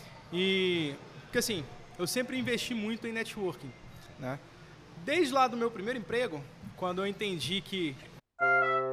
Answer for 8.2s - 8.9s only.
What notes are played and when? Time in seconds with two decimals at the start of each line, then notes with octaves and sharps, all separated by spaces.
8.41 C3 F5
8.62 E5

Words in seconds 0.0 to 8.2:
E. Porque assim, eu sempre investi muito em networking. Né? Desde lá do meu primeiro emprego, quando eu entendi que